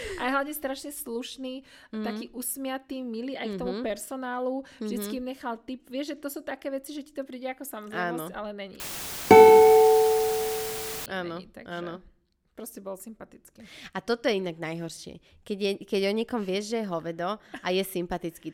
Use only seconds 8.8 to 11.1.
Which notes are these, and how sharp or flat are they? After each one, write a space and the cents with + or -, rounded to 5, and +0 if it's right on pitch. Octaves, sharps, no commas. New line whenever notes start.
A4 +0 F#5 +25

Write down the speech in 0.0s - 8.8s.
A je hlavne strašne slušný, Mhm. taký usmiatý, milý aj k tomu personálu. Vždycky im nechal tip. Vieš, že to sú také veci, že ti to príde ako samozrejmosť, ale není.